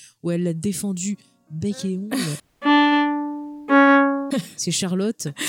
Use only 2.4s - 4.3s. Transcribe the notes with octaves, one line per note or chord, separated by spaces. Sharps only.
D4
C#4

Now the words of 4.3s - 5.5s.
C'est Charlotte.